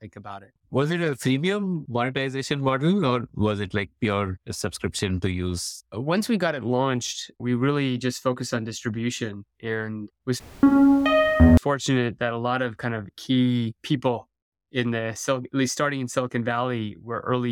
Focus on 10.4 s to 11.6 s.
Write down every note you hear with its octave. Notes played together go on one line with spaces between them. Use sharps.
C#4
D#5
E2